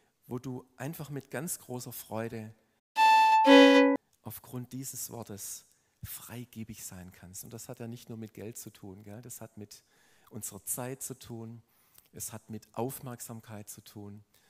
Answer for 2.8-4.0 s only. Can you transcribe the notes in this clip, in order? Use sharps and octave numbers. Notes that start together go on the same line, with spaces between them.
A5
C#4 B4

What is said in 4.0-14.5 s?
aufgrund dieses Wortes freigebig sein kannst. Und das hat ja nicht nur mit Geld zu tun, gell? das hat mit unserer Zeit zu tun, es hat mit Aufmerksamkeit zu tun,